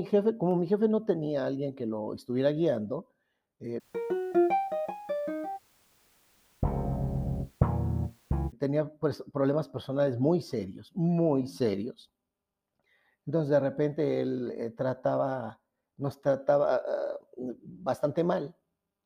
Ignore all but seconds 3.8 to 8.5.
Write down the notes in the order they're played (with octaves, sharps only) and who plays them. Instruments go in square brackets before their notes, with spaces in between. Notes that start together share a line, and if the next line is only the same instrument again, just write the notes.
[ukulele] A#4
F#4
F4
G5
D#5
G#5
D5
D#4
G4
[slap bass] F1 C#2 C3
E2 A#2 D3 F#3
C#2 E3